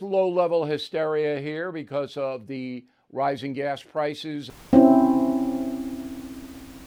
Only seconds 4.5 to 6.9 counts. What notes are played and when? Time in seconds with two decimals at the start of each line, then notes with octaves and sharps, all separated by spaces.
4.73 C4 C#4 E4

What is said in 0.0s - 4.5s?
low level hysteria here because of the rising gas prices